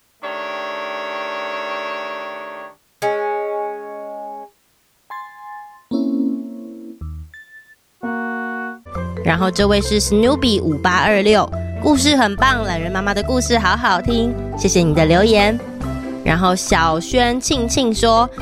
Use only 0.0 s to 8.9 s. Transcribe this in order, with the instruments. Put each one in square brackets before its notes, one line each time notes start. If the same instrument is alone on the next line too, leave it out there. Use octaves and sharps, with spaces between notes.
[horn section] D#3 A3 D4 G4 C#5
[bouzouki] G#3 C#4
[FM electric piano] G#5 C6 A6
A#3 C4 C#4 E4
D#2
A6
[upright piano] A#3 [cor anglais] F#4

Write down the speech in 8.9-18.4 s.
然后这位是 Snoopy 五八二六，故事很棒，懒人妈妈的故事好好听，谢谢你的留言。然后小轩庆庆说